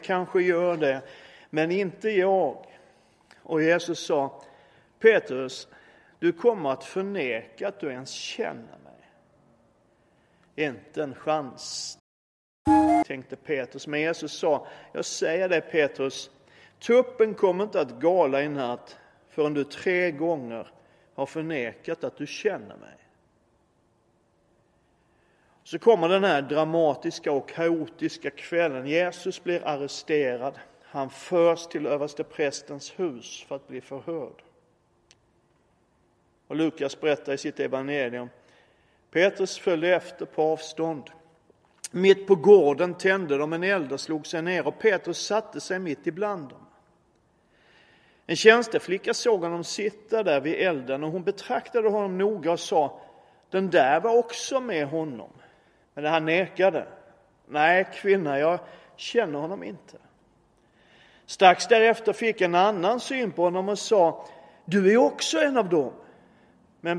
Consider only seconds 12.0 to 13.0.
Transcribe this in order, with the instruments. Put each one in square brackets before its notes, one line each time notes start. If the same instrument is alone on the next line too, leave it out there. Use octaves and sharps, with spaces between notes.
[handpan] D#4 [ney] G#5
[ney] F5